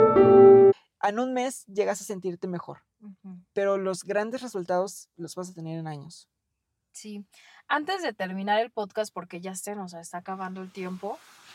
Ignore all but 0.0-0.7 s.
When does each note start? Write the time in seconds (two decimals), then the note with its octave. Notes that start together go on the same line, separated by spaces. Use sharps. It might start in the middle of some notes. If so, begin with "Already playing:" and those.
Already playing: A4 D5
0.16 G4